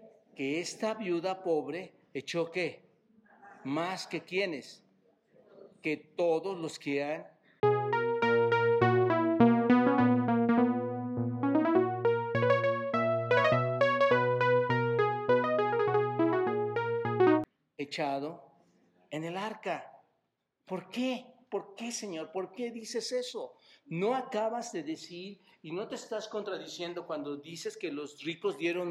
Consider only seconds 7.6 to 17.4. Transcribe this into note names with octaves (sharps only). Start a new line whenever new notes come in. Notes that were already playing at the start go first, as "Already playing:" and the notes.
B2 G#4
A#4
A#2 A#4
A#4
A#2 F#4
E4
B2 A#3
B3
C#4
A#2 B3
A#3
A#3
A#2 B3
A#2
C#4
D#4
E4
A#2 F#4
A#4
A#2 C#5
B4
C#5
C#5
A#2 E5
B4
C#5
D#5
B2 E5
C#5
C#5
B2 B4
B4
B2 A#4
G#4
B2 B4
D#5
G#4
A#4
G#4
B2 F#4
G#4
E4
F#4
A#2 G#4
A#4
A#2 G#4
F#4
D#4